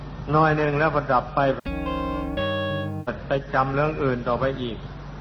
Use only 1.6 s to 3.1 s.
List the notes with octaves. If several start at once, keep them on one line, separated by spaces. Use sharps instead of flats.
F1 C2 D#3 F3 C#4
C5
G2 C#5
D3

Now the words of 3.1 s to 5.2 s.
ไปจำเรื่องอื่นต่อไปอีก